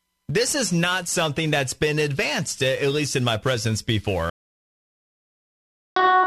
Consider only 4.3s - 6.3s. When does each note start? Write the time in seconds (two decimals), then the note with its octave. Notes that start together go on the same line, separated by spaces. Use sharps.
5.96 F#4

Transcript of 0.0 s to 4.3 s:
This is not something that's been advanced, at least in my presence before.